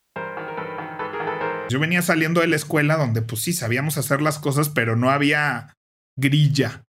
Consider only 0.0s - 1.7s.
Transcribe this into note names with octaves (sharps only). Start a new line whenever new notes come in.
G2 A#4 C5
D#3
A#4
G2 A4 B4
D#3
G#2 A4 B4
G#4 A#4
D#3
A4 B4
G#2 A#4 C5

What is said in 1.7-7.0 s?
Yo venía saliendo de la escuela donde pues sí sabíamos hacer las cosas, pero no había grilla,